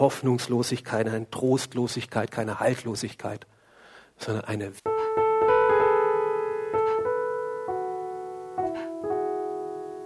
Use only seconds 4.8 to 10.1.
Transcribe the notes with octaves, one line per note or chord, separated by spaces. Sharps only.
A4
A4
A4
B4
G#4
A4
A4
A4
B4
F#4
F#4
E4
G#4
F#4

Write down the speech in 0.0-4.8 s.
Hoffnungslosigkeit, keine Trostlosigkeit, keine Haltlosigkeit, sondern eine